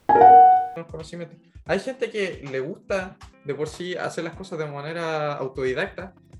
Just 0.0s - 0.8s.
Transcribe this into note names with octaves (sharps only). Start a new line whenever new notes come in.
G#5
A#4
F#5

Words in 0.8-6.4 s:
los conocimientos. Hay gente que le gusta de por sí hacer las cosas de manera autodidacta,